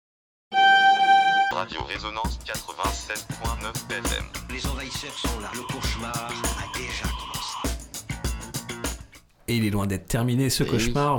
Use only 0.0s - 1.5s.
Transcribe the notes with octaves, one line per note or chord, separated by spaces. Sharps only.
G5
G5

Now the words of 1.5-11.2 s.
Radio Résonance 87.9 FM. Les envahisseurs sont là. Le cauchemar a déjà commencé. Et il est loin d'être terminé ce Eh cauchemar.